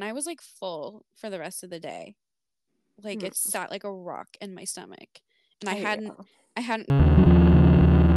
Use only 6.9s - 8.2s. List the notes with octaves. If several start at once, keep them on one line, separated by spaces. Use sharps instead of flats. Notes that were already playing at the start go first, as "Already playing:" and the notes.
Already playing: C#3
D#2
F#3
D#2 F3
C#3
D#2